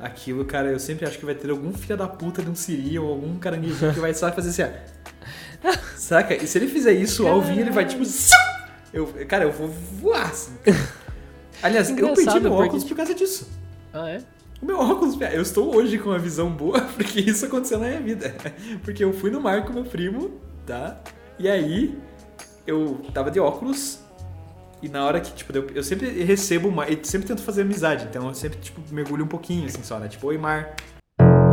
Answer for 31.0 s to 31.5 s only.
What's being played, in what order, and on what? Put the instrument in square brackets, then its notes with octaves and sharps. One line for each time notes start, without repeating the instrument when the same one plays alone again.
[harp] F1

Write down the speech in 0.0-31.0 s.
Aquilo, cara, eu sempre acho que vai ter algum filho da puta de um siri ou algum caranguejinho que vai só fazer assim, ó. Saca? E se ele fizer isso, ao vir, ele vai tipo. Eu, cara, eu vou voar assim. Aliás, eu perdi meu porque, óculos por causa disso. Ah, é? O meu óculos, eu estou hoje com uma visão boa porque isso aconteceu na minha vida. Porque eu fui no mar com meu primo, tá? E aí eu tava de óculos e na hora que, tipo, eu, eu sempre recebo uma. Eu sempre tento fazer amizade, então eu sempre, tipo, mergulho um pouquinho, assim, só, né? Tipo, oi, mar.